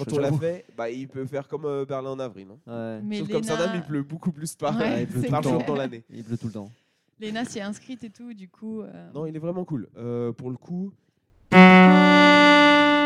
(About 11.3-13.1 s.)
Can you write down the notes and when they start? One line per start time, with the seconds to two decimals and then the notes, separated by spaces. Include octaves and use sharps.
11.53 F#3
11.88 D4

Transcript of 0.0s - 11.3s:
Quand on l'a fait, bah, il peut faire comme euh, Berlin en avril. hein. Ouais. Mais Sauf Léna- qu'Amsterdam, il pleut beaucoup plus par, Ouais, il pleut par jour dans l'année. Il pleut tout le temps. Léna s'y est inscrite et tout, du coup. euh, Non, il est vraiment cool. Euh, pour le coup.